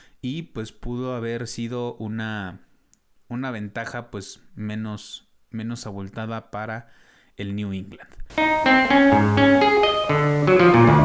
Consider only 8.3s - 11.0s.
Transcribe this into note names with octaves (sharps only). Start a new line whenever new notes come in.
D#4
C4
C#4
G#2
C#4
G#4
D#5
D3
F#3
F3
A#2
D2